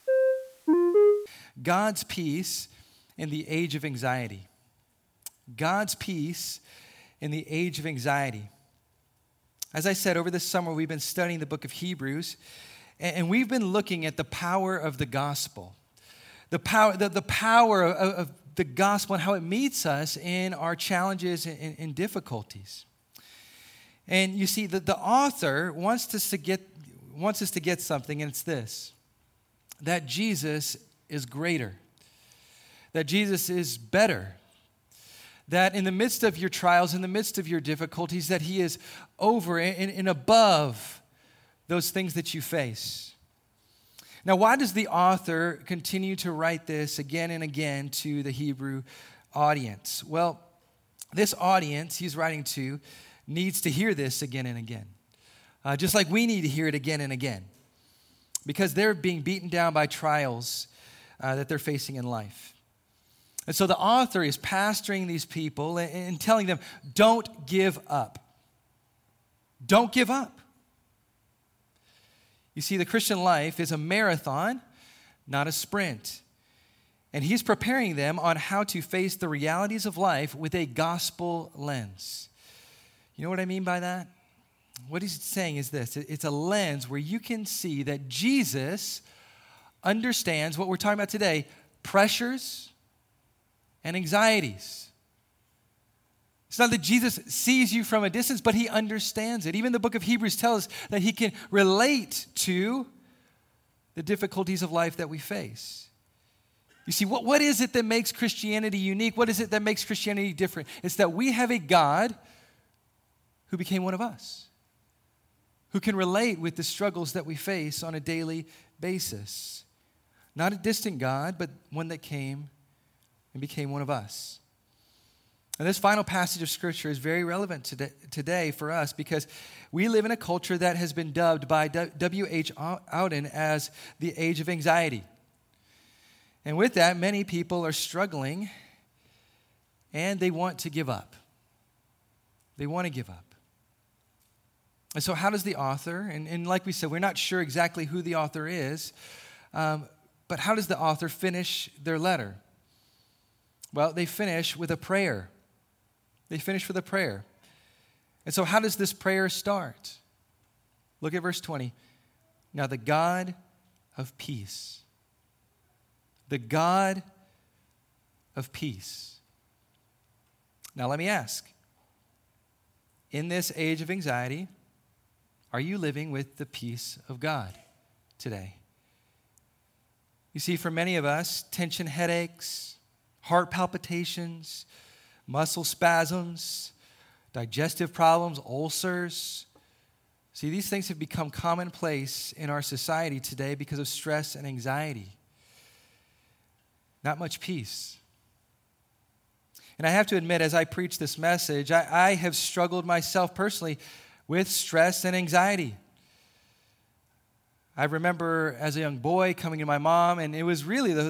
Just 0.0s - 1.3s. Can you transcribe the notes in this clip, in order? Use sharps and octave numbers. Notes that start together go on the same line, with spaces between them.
C5
D#4
F4
G#4